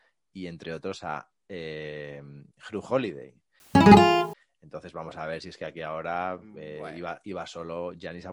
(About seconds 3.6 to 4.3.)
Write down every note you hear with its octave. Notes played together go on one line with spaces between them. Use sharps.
C#4
E4
G#3
G#4
F4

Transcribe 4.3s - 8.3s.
Entonces vamos a ver si es que aquí ahora eh, iba, iba solo Janis a